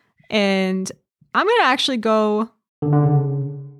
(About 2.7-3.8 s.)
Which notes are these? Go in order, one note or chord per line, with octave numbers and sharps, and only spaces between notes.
D3
D3
C#3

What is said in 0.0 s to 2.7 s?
And I'm going to actually go